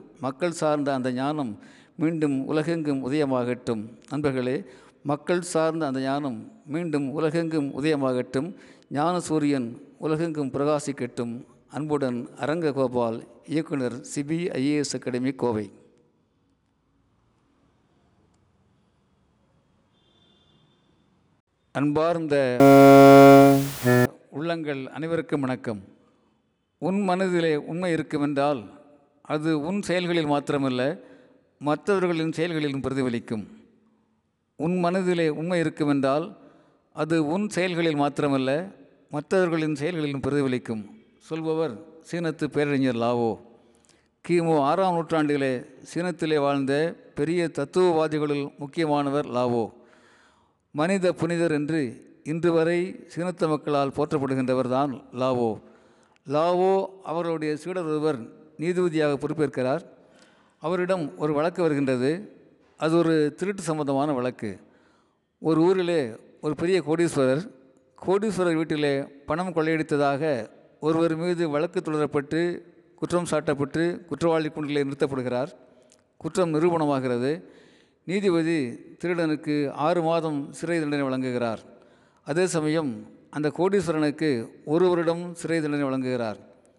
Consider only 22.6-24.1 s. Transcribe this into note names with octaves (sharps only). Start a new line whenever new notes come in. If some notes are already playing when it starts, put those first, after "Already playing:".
Already playing: C#3
B2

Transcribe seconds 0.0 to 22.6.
மக்கள் சார்ந்த அந்த ஞானம் மீண்டும் உலகெங்கும் உதயமாகட்டும். நண்பர்களே மக்கள் சார்ந்த அந்த ஞானம் மீண்டும் உலகெங்கும் உதயமாகட்டும். ஞான சூரியன் உலகெங்கும் பிரகாசிக்கட்டும். அன்புடன் அரங்க கோபால் இயக்குனர் சிபிஐஏஎஸ் அகாடமி கோவை. அன்பார்ந்த